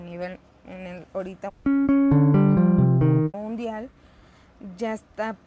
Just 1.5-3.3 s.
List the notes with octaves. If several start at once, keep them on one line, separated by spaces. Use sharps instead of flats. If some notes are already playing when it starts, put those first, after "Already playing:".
C#4
C#4
D3
G3
F3
C3
D#3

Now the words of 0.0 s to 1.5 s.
nivel, en el ahorita